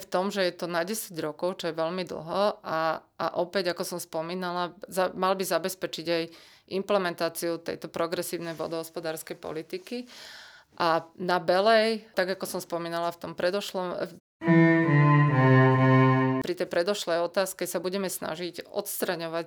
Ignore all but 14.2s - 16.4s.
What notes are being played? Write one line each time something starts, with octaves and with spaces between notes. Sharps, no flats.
E3
D3
C3
C3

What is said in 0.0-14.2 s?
v tom, že je to na 10 rokov, čo je veľmi dlho a, a opäť, ako som spomínala, za, mal by zabezpečiť aj implementáciu tejto progresívnej vodohospodárskej politiky. A na Belej, tak ako som spomínala v tom predošlom,